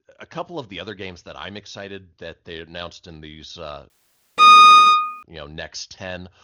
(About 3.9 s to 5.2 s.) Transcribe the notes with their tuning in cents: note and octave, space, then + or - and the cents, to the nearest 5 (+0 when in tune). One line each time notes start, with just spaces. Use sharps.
D#6 -15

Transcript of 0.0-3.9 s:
a couple of the other games that I'm excited that they announced in these uh,